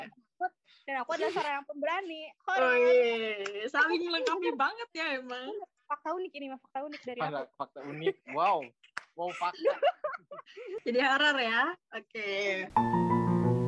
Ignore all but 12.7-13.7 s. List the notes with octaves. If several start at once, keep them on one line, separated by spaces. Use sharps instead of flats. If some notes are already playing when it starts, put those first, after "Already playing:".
A#2 A5
F3 A#5
A#2 B5
F3
B2